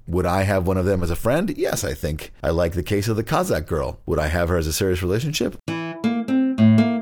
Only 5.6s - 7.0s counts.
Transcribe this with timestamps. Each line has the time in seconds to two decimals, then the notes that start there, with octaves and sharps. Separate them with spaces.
5.68 E3
6.04 A#3
6.28 C4
6.58 A2
6.78 A#3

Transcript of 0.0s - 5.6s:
Would I have one of them as a friend? Yes, I think. I like the case of the Kazakh girl. Would I have her as a serious relationship?